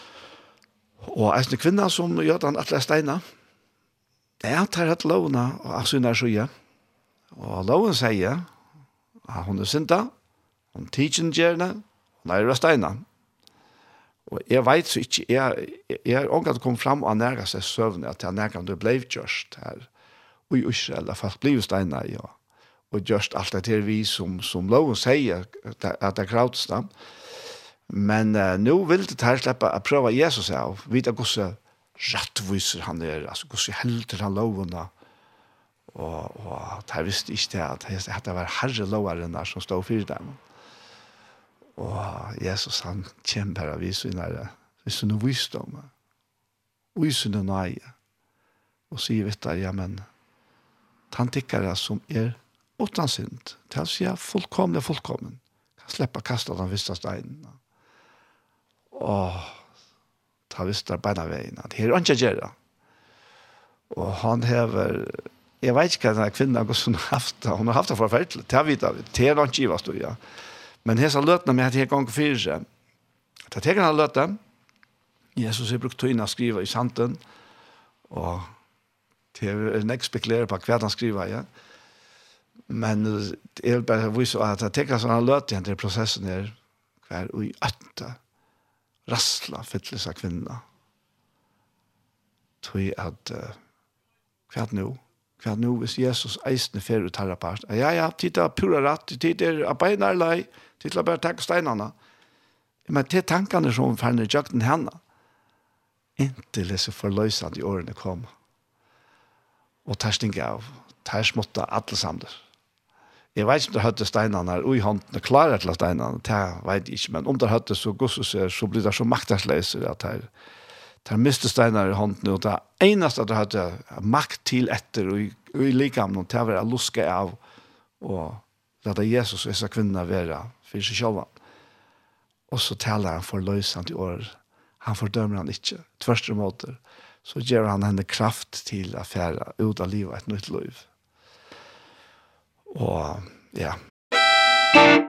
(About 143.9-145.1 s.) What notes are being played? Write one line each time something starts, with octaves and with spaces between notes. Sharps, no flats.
E5 G5
D4 E4 A#4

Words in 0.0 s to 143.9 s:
Og en kvinna som gjør den atle steina, det er tar hatt lovna av synar sjuja. Og loven sier at hun er synda, hun tidsen gjerne, hun er røsteina. Og jeg vet så ikke, jeg, jeg er omgatt kom fram og nærga seg søvn at jeg nærga om du blei gjørst her. Og i Israel, at folk blei steina, ja. Og gjørst alt det her vi som, som loven sier at det er krautsta. Men uh, nå vil det her slippe å prøve Jesus av, vite hvordan rettviser han er, altså hvordan helter han lovene, og, og jeg visste ikke det, at, at det var herre loveren der som stod for dem. Og Jesus han kommer bare vi svinner, vi svinner visdom, vi svinner nøye, og sier vi det, ja, men han tikkere som er utan synd, til å si fullkomne, fullkommen, kan slippe kastet den visse steinen. Åh, ta visst der beina veien, at her er ikke gjøre. Og han hever, jeg vet ikke hva denne kvinnen har sånn haft det, hun har haft det forferdelig, til å vite det, det er ikke givet du, ja. Men hesa så løtene med at jeg gong fyrir seg, at jeg tenker han løtene, Jesus har brukt tøyene å skrive i santen, og til er nek spekulerer på hva han skriver, ja. Men jeg vil bare vise at jeg tenker han løtene til prosessen her, hver og i øtta, rassla fytlis av kvinna. Tui at, uh, hva nu? Hva nu hvis Jesus eisne fer ut herra part? Ja, ja, tida pura ratt, tid er abeinar lei, tida bare takk steinarna. Men til tankene som ferner jøkken henne, inntil disse forløsene i årene kom. Og tersting av, terst måtte alle samler. Jeg vet ikke om det høtte steinene her, og i hånden er klare til steinene, det vet jeg ikke, men om det høtte så gosses seg, så blir det så maktersleiser at her, der miste steinar i hånden, og det eneste at det høtte makt til etter, og, i, og i likamnen, det var jeg luske av, og lette Jesus og disse kvinnerne være for seg selv. Og så taler han for løsene i år. Han fordømmer han ikke, tvørste måter. Så gjør han henne kraft til å fære ut av livet et nytt liv. Og ja,